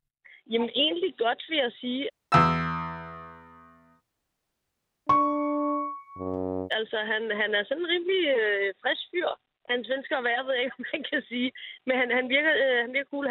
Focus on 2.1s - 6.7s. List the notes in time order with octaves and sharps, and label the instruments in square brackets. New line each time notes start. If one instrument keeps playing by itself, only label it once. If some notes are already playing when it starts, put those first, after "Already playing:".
[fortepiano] E2 E6
[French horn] D4 [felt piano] C#6
[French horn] F#2